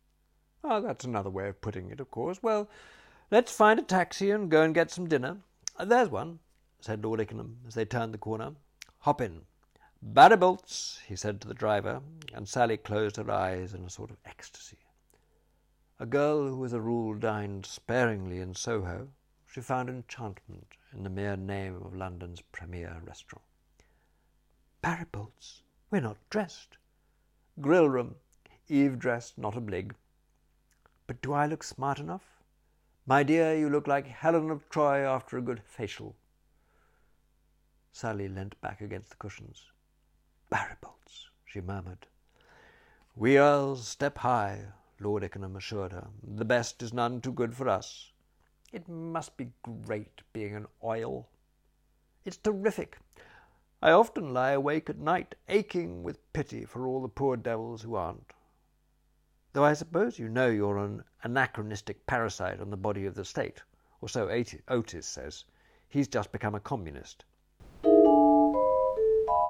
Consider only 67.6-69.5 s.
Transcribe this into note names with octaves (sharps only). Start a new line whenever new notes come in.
D#4 E4 G#4 A#4 E5 F5
D4 A4 E5 G#5
C5 D#5 B5
A4
D#5 F5 G#5 B5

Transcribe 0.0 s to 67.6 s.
Oh, that's another way of putting it, of course. Well, let's find a taxi and go and get some dinner. There's one, said Lord Ickenham as they turned the corner. Hop in. Barribault's, he said to the driver, and Sally closed her eyes in a sort of ecstasy. A girl who as a rule dined sparingly in Soho she found enchantment in the mere name of London's premier restaurant. Barribault's, we're not dressed. Grill room, Eve dressed, not a blig. But do I look smart enough? My dear, you look like Helen of Troy after a good facial. Sally leant back against the cushions. Barribault's, she murmured. We'll step high, Lord Ickenham assured her. The best is none too good for us. It must be great being an earl. It's terrific. I often lie awake at night, aching with pity for all the poor devils who aren't. Though I suppose you know you're an anachronistic parasite on the body of the state, or so Otis says. He's just become a communist.